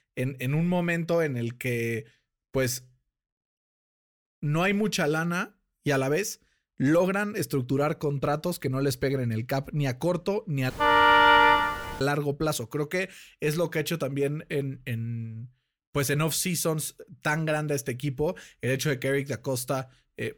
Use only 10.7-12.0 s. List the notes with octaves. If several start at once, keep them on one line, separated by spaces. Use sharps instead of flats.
D4 A#4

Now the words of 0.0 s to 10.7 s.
en, en un momento en el que, pues, no hay mucha lana y a la vez logran estructurar contratos que no les peguen en el cap ni a corto ni a